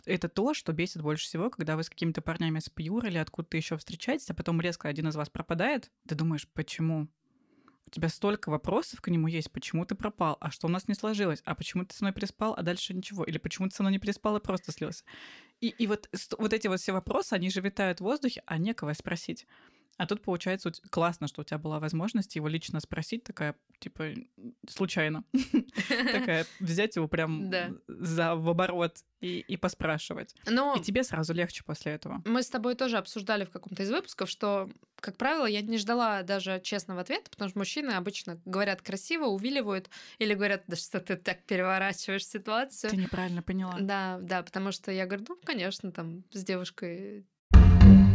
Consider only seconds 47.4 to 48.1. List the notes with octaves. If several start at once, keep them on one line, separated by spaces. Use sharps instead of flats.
F2
G2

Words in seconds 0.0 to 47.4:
это то, что бесит больше всего, когда вы с какими-то парнями с пьюр или откуда-то еще встречаетесь, а потом резко один из вас пропадает. Ты думаешь, почему? У тебя столько вопросов к нему есть, почему ты пропал, а что у нас не сложилось, а почему ты со мной переспал, а дальше ничего, или почему ты со мной не переспал и просто слился. И, и вот, вот эти вот все вопросы, они же витают в воздухе, а некого спросить. А тут, получается, классно, что у тебя была возможность его лично спросить, такая, типа, случайно. Такая, взять его прям за в оборот и, и поспрашивать. Но И тебе сразу легче после этого. мы с тобой тоже обсуждали в каком-то из выпусков, что, как правило, я не ждала даже честного ответа, потому что мужчины обычно говорят красиво, увиливают, или говорят, да что ты так переворачиваешь ситуацию. Ты неправильно поняла. Да, да, потому что я говорю, ну, конечно, там с девушкой